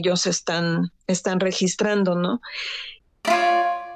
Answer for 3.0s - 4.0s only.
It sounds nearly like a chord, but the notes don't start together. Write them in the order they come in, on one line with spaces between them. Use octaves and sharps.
D5 E4 F4 C#5